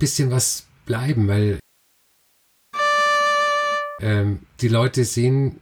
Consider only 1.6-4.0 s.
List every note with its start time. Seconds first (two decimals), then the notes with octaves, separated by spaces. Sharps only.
2.76 D5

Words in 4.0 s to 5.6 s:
ähm, die Leute sehen